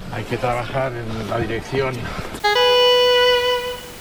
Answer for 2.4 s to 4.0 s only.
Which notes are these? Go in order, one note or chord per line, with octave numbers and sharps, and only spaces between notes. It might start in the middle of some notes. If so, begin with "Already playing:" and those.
G#4
B4